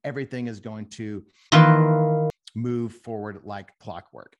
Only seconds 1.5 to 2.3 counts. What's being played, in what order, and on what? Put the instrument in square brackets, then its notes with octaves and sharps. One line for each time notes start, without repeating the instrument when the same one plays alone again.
[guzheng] D#3 E3 A#3 F4 B4